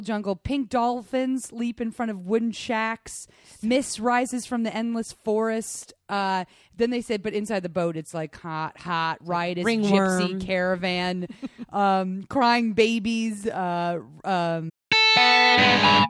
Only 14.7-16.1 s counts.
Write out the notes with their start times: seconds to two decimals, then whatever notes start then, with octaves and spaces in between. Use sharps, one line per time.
14.92 A4
15.17 B3 F#5
15.58 G2 G#3
15.83 G#5 B5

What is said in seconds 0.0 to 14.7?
jungle. Pink dolphins leap in front of wooden shacks. Mist rises from the endless forest. Uh, then they said, but inside the boat, it's like hot, hot, riotous Ringworm. gypsy caravan, um, crying babies. Uh,